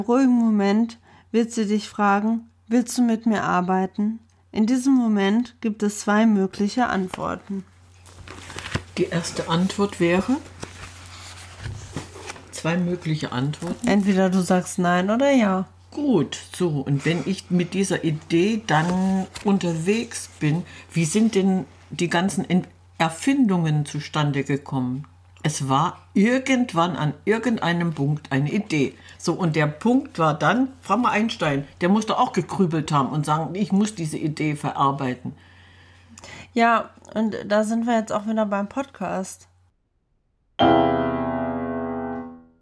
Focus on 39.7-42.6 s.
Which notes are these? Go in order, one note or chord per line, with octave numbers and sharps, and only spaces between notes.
E2 C3 E4 F5 G5 G7